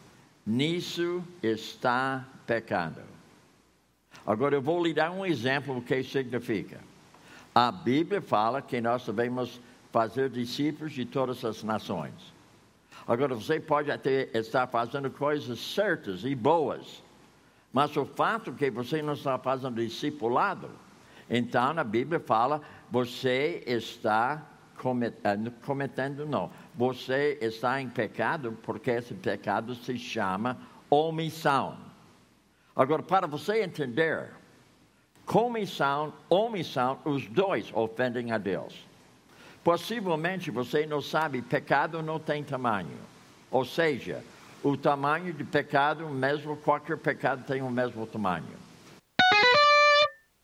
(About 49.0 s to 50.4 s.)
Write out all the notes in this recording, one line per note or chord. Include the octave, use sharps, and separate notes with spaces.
F#5
G#4
B4
D5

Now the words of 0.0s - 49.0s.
nisso está pecando. Agora eu vou lhe dar um exemplo do que significa. A Bíblia fala que nós devemos fazer discípulos de todas as nações. Agora você pode até estar fazendo coisas certas e boas, mas o fato que você não está fazendo discipulado, então a Bíblia fala, você está cometendo, cometendo não, você está em pecado porque esse pecado se chama omissão. Agora, para você entender, comissão, omissão, os dois ofendem a Deus. Possivelmente você não sabe, pecado não tem tamanho. Ou seja, o tamanho de pecado, mesmo qualquer pecado tem o mesmo tamanho.